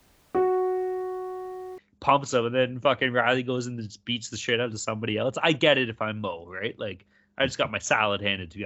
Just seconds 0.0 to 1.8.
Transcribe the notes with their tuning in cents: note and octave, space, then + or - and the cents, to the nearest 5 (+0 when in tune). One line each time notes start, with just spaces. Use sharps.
F#4 +0